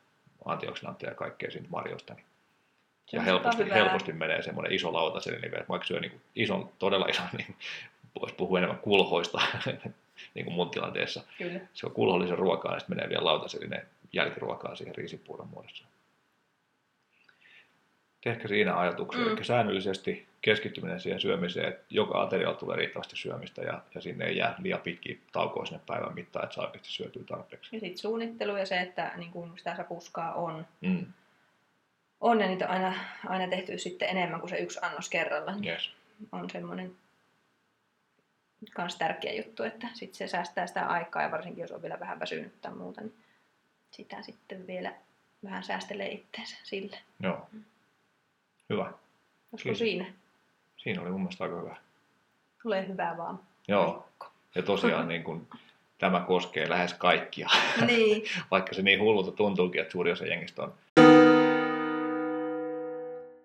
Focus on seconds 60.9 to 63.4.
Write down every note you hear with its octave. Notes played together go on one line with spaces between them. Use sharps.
D#3 B3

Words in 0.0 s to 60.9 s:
antioksidantteja ja kaikkea siitä marjosta. Niin. Se Ja helposti, helposti menee semmoinen iso lautasellinen vielä. Vaikka syö niin ison, todella ison, niin voisi puhua enemmän kulhoista niin kuin mun tilanteessa. Kyllä. Se on kulhollisen ruokaa ja sitten menee vielä lautasellinen jälkiruokaa siihen riisipuuron muodossa. Ehkä siinä ajatuksia, Mm. mm. eli säännöllisesti keskittyminen siihen syömiseen, että joka aterialla tulee riittävästi syömistä ja, ja sinne ei jää liian pitkiä taukoja sinne päivän mittaan, että saa oikeasti syötyä tarpeeksi. Ja sitten suunnittelu ja se, että niin kuin sitä sapuskaa on, Mm. On ja niitä on aina, aina tehty sitten enemmän kuin se yksi annos kerralla. Yes. on semmoinen kans tärkeä juttu, että sitten se säästää sitä aikaa ja varsinkin jos on vielä vähän väsynyt tai muuta, niin sitä sitten vielä vähän säästelee itteensä sille. Joo. Hyvä. Olisiko Kiitos. siinä? Siinä oli mun mielestä aika hyvä. Ole hyvä vaan. Joo. Ja tosiaan niin kun, tämä koskee lähes kaikkia. niin, Vaikka se niin hullulta tuntuukin, että suuri osa jengistä on